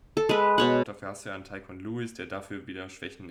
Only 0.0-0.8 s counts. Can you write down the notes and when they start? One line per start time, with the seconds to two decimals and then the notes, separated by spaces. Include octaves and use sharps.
0.17 A4
0.29 G#3 B4
0.58 B2 C#5 F#5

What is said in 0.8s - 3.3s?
Dafür hast du ja einen Taekwondo Lewis, der dafür wieder Schwächen